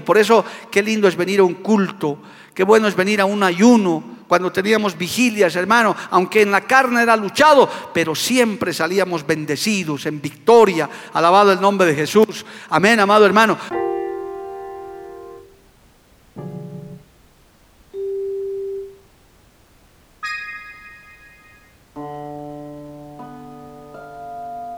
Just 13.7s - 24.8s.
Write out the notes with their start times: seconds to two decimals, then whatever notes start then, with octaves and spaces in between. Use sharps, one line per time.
13.71 F4 G4 A#4
16.36 B2 D3 F3 F#3 G#4 D5
17.94 G4
20.23 D#6 G#6 A#6 C7 D#7
21.96 D3
23.19 B3
23.94 F5